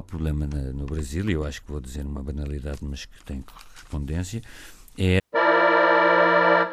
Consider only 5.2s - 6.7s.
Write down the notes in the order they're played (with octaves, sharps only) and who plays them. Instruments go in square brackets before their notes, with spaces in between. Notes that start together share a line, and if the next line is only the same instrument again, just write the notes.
[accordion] F3 E4 A#4 D5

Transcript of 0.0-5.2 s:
problema na, no Brasil, e eu acho que vou dizer uma banalidade, mas que tem correspondência é